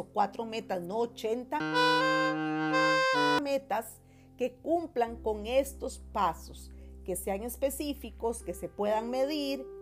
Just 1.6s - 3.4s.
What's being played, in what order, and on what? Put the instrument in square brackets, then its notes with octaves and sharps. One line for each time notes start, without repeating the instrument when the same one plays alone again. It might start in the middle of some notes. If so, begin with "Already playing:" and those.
Already playing: [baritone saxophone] D#3
[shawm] B4
C5
C5
[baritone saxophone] D3 [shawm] B4